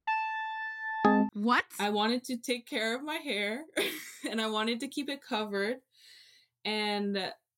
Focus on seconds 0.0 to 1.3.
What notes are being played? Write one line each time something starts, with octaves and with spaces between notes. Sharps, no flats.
A5
G#3 C4 G#4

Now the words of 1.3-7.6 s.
what I wanted to take care of my hair and I wanted to keep it covered. And